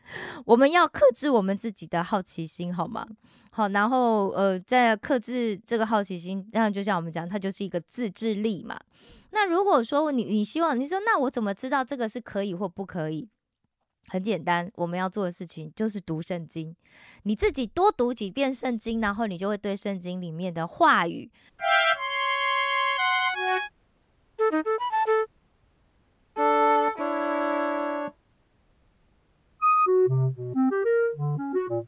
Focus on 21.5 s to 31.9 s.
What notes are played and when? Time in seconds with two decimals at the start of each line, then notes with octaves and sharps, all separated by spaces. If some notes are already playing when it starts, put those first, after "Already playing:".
21.61 E5 F5 G5
21.97 C#5 C6
22.99 F#5
23.36 F#4 G#5
24.39 A4
24.51 D#4
24.65 A4
24.79 B5
24.91 A5
25.06 A4
26.38 D4 A4
26.99 D4 E4 C#5
29.62 D#6
29.87 F#4
30.08 C3
30.34 B2
30.55 C4
30.71 G4
30.85 A#4
31.15 D3
31.38 C#4
31.54 F#4
31.69 A#2